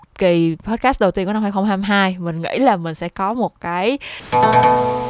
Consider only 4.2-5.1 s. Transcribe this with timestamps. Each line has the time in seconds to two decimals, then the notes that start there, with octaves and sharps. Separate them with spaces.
4.32 B2
4.43 A3
4.53 B2
4.63 B2